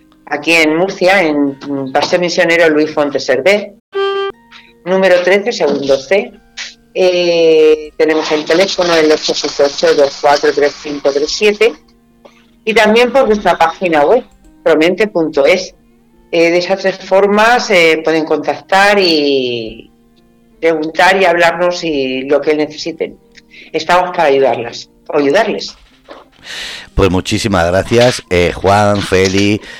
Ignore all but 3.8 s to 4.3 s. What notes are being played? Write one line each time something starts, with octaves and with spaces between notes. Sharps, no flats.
G4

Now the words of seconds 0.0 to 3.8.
aquí en Murcia, en Paseo Misionero Luis Fontes